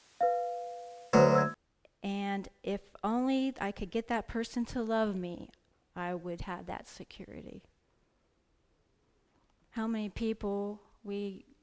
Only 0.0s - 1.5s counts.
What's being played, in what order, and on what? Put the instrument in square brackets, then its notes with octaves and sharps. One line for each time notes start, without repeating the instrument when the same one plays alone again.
[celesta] B4 F5
[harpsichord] D2 F#3 [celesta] B4 C5
[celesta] E6 G#6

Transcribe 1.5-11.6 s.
And if only I could get that person to love me, I would have that security. How many people we